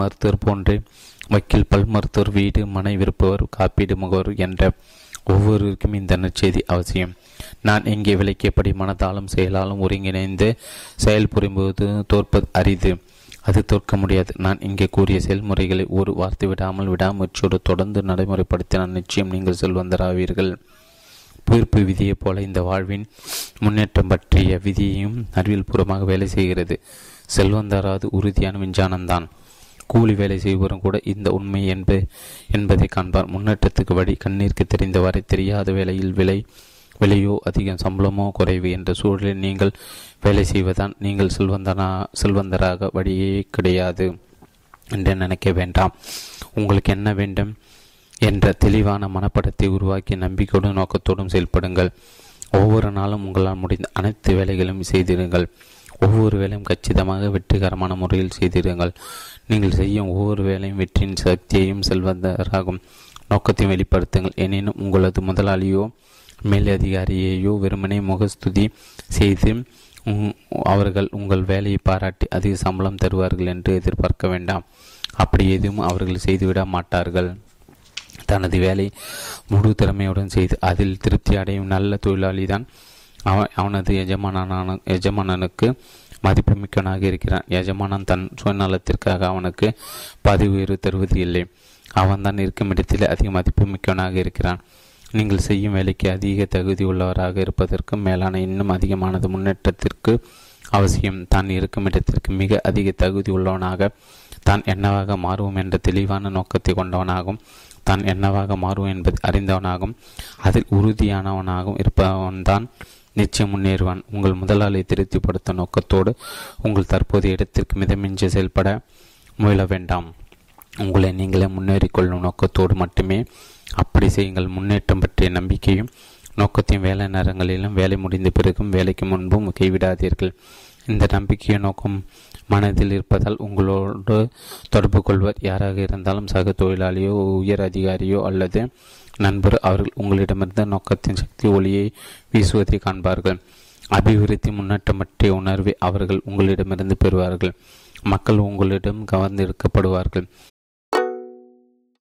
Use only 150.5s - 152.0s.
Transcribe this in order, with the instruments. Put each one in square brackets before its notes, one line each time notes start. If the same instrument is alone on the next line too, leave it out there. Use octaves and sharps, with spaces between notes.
[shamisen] B3 F#4 A4